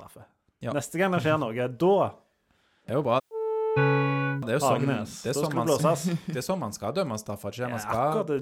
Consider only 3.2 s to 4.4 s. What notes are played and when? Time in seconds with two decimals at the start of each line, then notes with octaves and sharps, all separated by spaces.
3.33 A4
3.76 C#3 C#4 B4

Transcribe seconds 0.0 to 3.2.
straffe. Ja. Neste gang det skjer noe, da Det er jo bra.